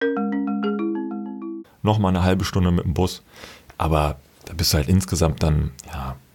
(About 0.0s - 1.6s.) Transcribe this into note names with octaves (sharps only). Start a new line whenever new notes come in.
C#4 A#4
G#3
C#4
G#3
G#3 G#4
E4
C4
G#3
C4
E4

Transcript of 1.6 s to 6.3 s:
nochmal eine halbe Stunde mit dem Bus. Aber da bist du halt insgesamt dann, ja,